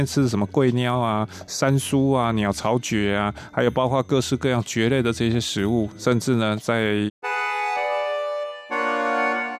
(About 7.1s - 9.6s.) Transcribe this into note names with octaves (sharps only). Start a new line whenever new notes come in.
G#4 B4 F#5 A5
D5
A#3 D4 F4 C#5 F#5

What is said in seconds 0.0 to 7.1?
吃的什么贵鸟啊、山苏啊、鸟巢蕨啊，还有包括各式各样蕨类的这些食物，甚至呢，在